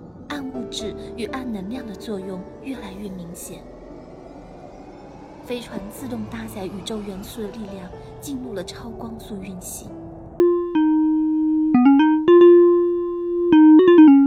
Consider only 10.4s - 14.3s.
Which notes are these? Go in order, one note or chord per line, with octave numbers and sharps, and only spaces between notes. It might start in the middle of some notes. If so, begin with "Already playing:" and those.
Already playing: F4
D#4
B3
C#4
D#4
F4
F4
D#4
F#4
F4
D#4
C#4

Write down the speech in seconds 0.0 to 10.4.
暗物质与暗能量的作用越来越明显，飞船自动搭载宇宙元素的力量进入了超光速运行。